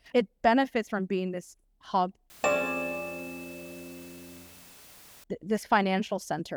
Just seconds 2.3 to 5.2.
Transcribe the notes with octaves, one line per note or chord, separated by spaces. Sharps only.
F2 G#3 C4 C#4 D5 E7